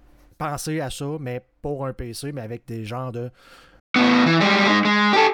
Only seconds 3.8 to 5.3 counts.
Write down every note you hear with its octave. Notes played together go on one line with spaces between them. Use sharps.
A2 B3
E3
G3 G#3
G#3 D#4
G#3
G4 A4